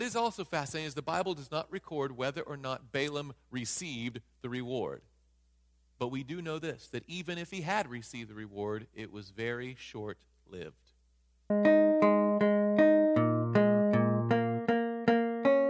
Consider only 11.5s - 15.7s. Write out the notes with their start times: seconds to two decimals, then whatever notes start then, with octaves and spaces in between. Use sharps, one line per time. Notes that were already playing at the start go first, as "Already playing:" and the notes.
Already playing: G#3
11.65 D#4
12.02 G#3
12.41 G#3
12.79 D#4
13.16 A#2
13.55 G#3
13.93 A#2
14.31 A#3
14.68 A#3
15.08 A#3
15.45 C#4